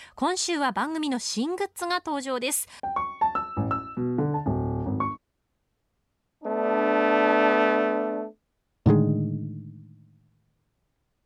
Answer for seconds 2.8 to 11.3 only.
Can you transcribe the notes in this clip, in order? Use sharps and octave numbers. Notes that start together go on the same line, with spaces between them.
G5
C#6
A5
E6
A1
E6
B2
D3
A5
D1
G#1
C#6
A3 B3 D4
A2 D3 D#3 G#3